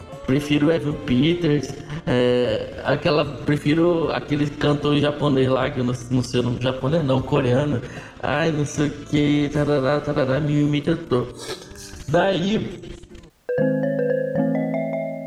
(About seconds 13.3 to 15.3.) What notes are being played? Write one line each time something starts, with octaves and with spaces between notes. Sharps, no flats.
B4
D#3 G#3 C4 C5
C#5
B4
C5
E3 A3 C4 C#5
D#5
E5
E5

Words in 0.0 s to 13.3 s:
prefiro Evan Peters. É, aquela, prefiro aquele cantor japonês lá, que eu não, não sei o nome japonês, não, coreano. Ai, não sei o que, tarará, tarará, me, tentou. Daí,